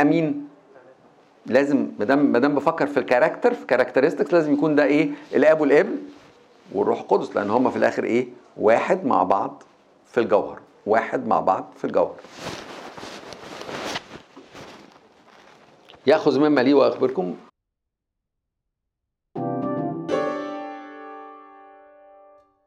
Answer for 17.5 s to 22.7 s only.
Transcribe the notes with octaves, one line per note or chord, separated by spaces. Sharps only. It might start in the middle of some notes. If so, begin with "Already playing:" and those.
C3 E3 B3 D4 F4 G4
E3 G3 D4 D5
D#3 E3 F4
D4 G4 A4 C#5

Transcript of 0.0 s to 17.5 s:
أمين؟ لازم ما دام بفكر في ال character في characteristics لازم يكون ده إيه؟ الآب والابن والروح القدس لأن هم في الآخر إيه؟ واحد مع بعض في الجوهر واحد مع بعض في الجوهر ياخذ مما لي وأخبركم